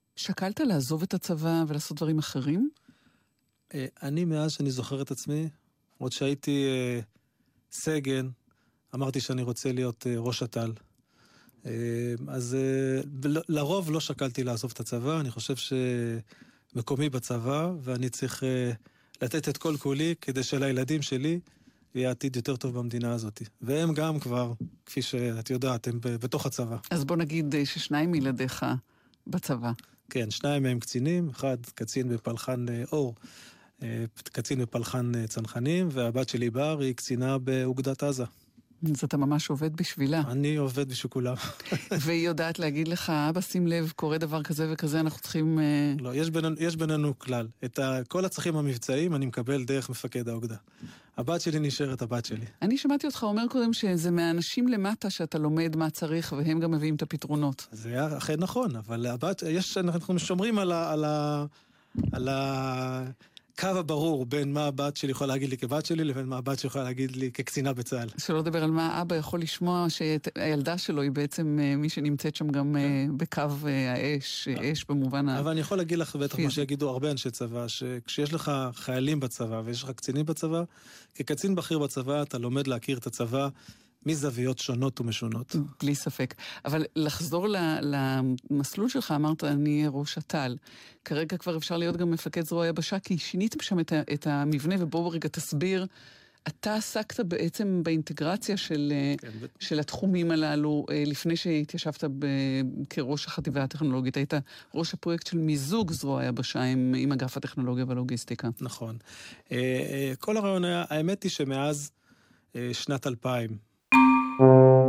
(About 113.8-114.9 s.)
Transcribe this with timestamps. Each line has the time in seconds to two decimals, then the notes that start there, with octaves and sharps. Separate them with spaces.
113.92 C4 A#5 D6
114.40 C3